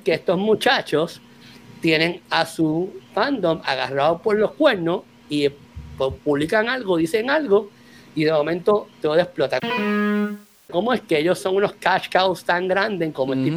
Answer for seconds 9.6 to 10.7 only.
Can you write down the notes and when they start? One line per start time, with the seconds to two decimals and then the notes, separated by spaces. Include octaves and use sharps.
9.63 A#3
9.70 B4
9.77 G#3